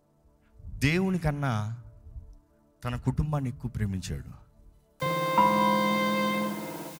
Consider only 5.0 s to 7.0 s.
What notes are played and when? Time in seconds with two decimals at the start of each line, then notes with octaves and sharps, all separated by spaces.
5.02 D3 E3 C5
5.38 G#2 B5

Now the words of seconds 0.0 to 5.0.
దేవుని కన్నా తన కుటుంబాన్ని ఎక్కువ ప్రేమించాడు.